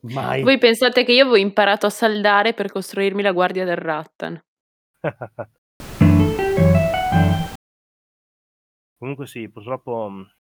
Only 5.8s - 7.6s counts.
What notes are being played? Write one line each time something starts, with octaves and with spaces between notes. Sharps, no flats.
F#2 E3 A3 D4 B4
A4
G4
F#2 E3 C#5
E5
F#5
F#2 E3 A3 D4 G5
G5